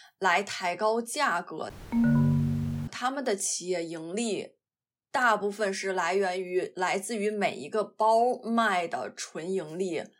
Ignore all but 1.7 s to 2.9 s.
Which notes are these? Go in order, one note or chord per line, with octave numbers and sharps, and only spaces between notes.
A#3
D3
G2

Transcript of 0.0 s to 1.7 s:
来抬高价格。